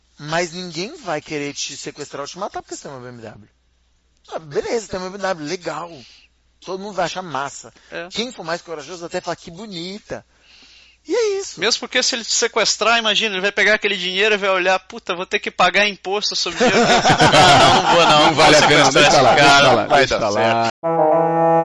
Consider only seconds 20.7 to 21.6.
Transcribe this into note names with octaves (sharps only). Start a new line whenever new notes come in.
E3
D#3
E3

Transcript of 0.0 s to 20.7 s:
mas ninguém vai querer te sequestrar ou te matar porque você tem uma BMW. Ah, beleza, tem uma BMW, legal. Todo mundo vai achar massa. É. Quem for mais corajoso até fala que bonita. E é isso. Mesmo porque se ele te sequestrar, imagina, ele vai pegar aquele dinheiro e vai olhar, puta, vou ter que pagar imposto sobre dinheiro. não, não vou não. Não vale a pena, sequestrar deixa esse lá, cara, deixa lá, vai deixa dar lá,